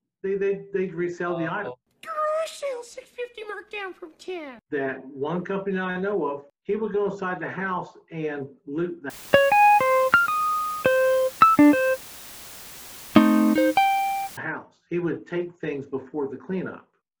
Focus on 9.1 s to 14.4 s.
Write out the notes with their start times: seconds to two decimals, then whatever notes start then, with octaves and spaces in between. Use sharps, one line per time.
9.34 C#5
9.52 G#5
9.81 C5
10.14 F6
10.28 D#6
10.86 C5
11.42 E6
11.59 D4
11.73 C5
13.16 A3 C4 D#4
13.56 D#4 C5
13.77 G5